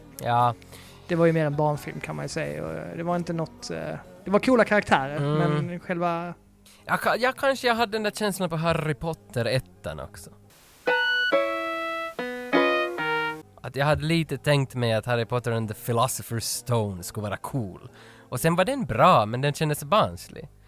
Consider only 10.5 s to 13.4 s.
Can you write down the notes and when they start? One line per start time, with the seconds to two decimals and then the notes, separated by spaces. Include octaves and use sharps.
10.87 B4 A5 A#5 F#6
11.32 E4 C#5 E5
12.19 B3
12.53 C#4 F4 B4 D#5
12.98 D#3 A#4